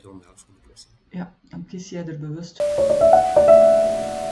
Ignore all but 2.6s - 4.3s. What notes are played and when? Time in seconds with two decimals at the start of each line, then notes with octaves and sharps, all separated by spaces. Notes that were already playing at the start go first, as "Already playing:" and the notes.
Already playing: D5
2.78 C#5
2.90 D5
3.01 E5
3.13 F#5
3.36 D5
3.48 E5